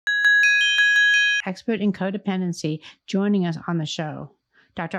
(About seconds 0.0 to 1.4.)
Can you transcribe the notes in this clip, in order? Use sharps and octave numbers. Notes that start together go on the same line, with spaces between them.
G#6
G#6
D#7
G7
G#6
G#6
D#7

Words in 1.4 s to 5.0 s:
expert in codependency, joining us on the show. Dr.